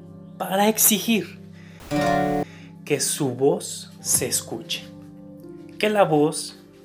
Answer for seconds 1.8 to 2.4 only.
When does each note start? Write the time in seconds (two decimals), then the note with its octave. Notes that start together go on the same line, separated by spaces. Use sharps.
1.91 D3
1.96 F#3
2.01 F4
2.06 F#3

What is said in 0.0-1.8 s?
para exigir